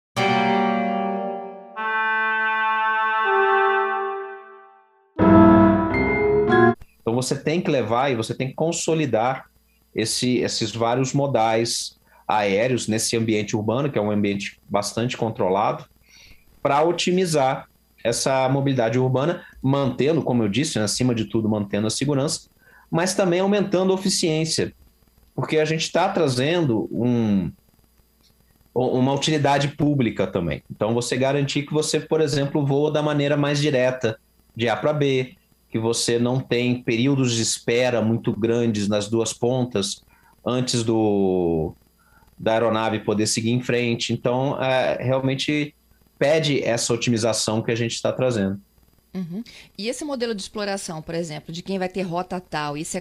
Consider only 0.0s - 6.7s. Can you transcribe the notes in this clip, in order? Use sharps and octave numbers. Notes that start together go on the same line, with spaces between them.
F#3 G3 A#3
A3
G4
A#1 G2 E4
C2 C#3 C7
G#3
A#2 F4 F#4 G#6